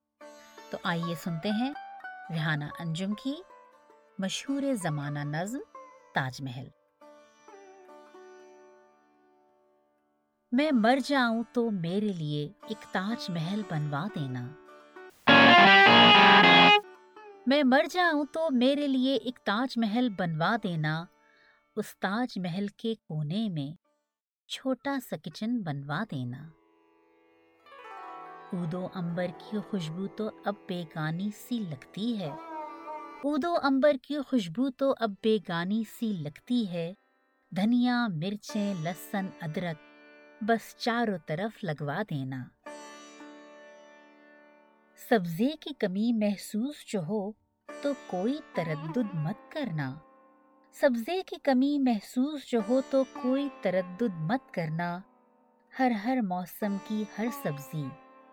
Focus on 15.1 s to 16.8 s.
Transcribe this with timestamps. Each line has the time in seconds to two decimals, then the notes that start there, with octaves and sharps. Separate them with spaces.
15.29 A#2 C#4
15.48 F4
15.58 G3
15.67 G4
15.86 A#2 G#4
16.15 G3
16.43 F2 G#4